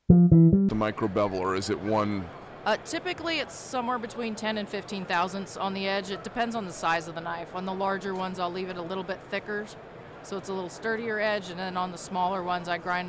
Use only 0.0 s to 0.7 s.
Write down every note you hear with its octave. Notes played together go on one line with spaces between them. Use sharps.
F3
E3
G3